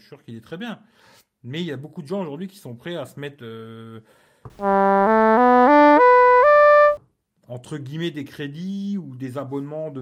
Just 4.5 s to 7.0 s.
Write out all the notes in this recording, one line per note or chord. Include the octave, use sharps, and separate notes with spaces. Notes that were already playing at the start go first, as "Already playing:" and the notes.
G3
A3
B3
D4
B4
D5